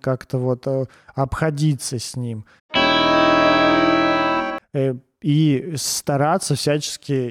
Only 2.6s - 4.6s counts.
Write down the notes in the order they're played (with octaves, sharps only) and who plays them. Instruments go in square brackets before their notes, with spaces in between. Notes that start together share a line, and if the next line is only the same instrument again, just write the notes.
[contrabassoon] E1 [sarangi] D#4 [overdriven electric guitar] E4 [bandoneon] C#5 G5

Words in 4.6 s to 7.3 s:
Э, и стараться всячески